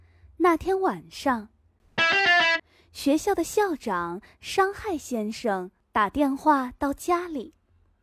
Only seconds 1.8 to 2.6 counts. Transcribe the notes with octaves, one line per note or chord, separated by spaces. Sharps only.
E4
G4
F4
E4